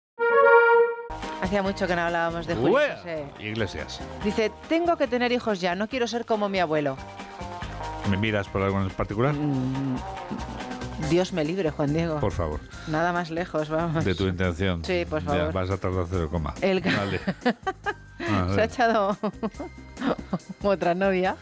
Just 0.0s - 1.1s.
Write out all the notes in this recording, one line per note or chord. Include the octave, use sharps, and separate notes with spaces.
A#4
C#5
A#4